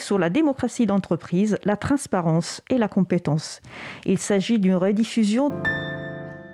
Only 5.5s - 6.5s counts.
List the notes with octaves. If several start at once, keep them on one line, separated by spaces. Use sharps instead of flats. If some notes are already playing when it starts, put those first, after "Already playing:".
Already playing: G2 D3 F3 C4 E4
A6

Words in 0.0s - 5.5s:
sur la démocratie d'entreprise, la transparence et la compétence. Il s'agit d'une rediffusion